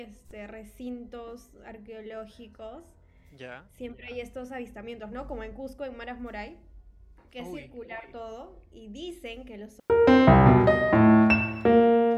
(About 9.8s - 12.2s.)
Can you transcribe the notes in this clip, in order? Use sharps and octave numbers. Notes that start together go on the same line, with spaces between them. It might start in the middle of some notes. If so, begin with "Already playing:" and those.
A#4
C4
C2
B2
D#5
A2
E7
A#3